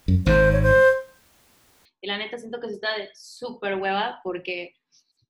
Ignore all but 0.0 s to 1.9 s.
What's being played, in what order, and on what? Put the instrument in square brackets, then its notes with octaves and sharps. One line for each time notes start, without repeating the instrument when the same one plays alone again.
[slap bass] F#2
[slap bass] G#1 G#2 [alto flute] C5
[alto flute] C#5
C5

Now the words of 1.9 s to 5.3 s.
Y la neta siento que se está de súper hueva porque